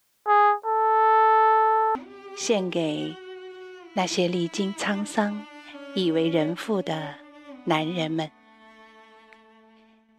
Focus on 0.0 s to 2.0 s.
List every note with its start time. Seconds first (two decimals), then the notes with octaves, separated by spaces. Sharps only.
0.27 G#4
0.66 A4